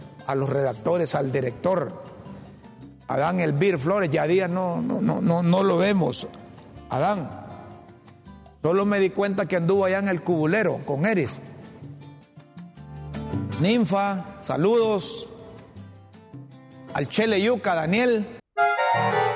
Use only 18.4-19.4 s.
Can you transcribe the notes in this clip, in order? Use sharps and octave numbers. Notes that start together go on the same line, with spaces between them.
G#4 F5
C5 D5 F#5 A#5
A#2 D#3 G3
G#4 A4 B4 D5 G5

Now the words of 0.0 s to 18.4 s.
a los redactores, al director, Adán Elvir Flores, ya días no, no, no, no lo vemos. Adán, solo me di cuenta que anduvo allá en el cubulero con Eris. Ninfa, saludos. Al Chele Yuca, Daniel,